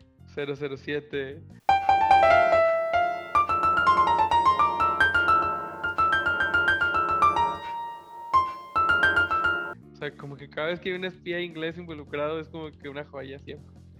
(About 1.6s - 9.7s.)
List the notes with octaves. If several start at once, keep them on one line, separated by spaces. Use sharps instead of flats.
G5
G5
A5
G5
E5
F5
E5
F5
D6
E6
E6
F6
C6
C6
A#5
A5
A#5
C6
D6
E6
G6
F6
E6
E6
F6
E6
G6
F6
G6
F6
G6
F6
E6
E6
D6
A#5
C6
E6
F6
G6
F6
E6
F6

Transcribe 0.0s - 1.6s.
007,